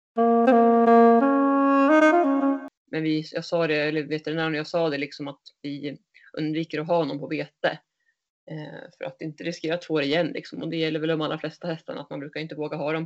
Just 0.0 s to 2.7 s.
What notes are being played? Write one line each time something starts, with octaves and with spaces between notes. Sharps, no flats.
A#3
C4
A#3
A#3
C#4
D#4
D#4
F4
C#4
C#4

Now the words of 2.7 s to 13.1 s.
men vi, jag sa det, eller veterinären och jag sa det liksom att vi undviker att ha honom på bete. Eh, för att inte riskera att få det igen liksom. Och det gäller väl de allra flesta hästarna att man brukar inte våga ha dem